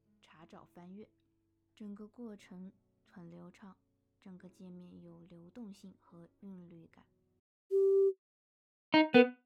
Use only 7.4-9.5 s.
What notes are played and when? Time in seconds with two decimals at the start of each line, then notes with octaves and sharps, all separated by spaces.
7.71 G4
8.94 D#4
9.14 B3 A#4